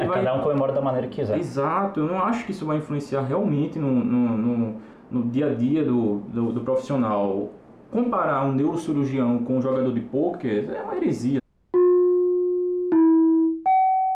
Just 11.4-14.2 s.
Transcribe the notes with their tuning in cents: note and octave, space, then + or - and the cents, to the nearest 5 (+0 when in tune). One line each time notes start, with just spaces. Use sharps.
F4 +45
E4 -25
F#5 +40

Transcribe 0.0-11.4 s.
É, vai... Cada um comemora da maneira que quiser. Exato, eu não acho que isso vai influenciar realmente no, no, no, no dia a dia do, do, do, profissional. Comparar um neurocirurgião com um jogador de pôquer é uma heresia.